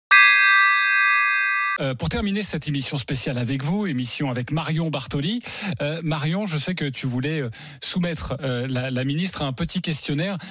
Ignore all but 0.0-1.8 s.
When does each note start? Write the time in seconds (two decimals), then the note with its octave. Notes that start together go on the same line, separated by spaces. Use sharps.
0.11 D6 G6 G#6 B6 C7 D#7